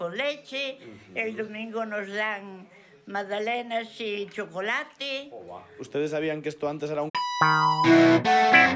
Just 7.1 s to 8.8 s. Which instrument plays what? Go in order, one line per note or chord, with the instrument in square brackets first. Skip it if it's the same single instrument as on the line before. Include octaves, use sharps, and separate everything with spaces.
[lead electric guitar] B5
[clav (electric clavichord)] D#3
[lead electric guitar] B2 F#3 [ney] E4
[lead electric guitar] A3 [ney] F#5
[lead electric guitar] F#2 C4 [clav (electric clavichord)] E4 D5